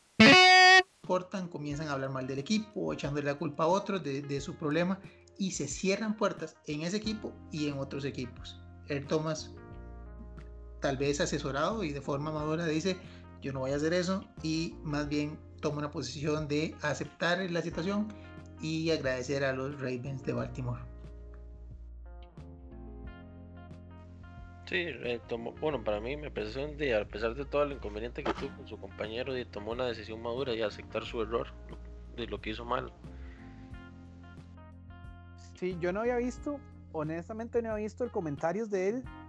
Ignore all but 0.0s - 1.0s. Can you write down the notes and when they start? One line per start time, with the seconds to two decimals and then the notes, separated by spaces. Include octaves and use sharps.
0.20 A3
0.26 C#4
0.32 F#4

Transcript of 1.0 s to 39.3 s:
cortan comienzan a hablar mal del equipo, echándole la culpa a otros de, de su problema y se cierran puertas en ese equipo y en otros equipos. Él Thomas, tal vez asesorado y de forma madura, dice, yo no voy a hacer eso y más bien toma una posición de aceptar la situación y agradecer a los Ravens de Baltimore. Sí, eh, tomó, bueno, para mí me parece un día, a pesar de todo el inconveniente que tuvo con su compañero, y tomó una decisión madura y aceptar su error, de lo que hizo mal. Sí, yo no había visto, honestamente no había visto el comentarios de él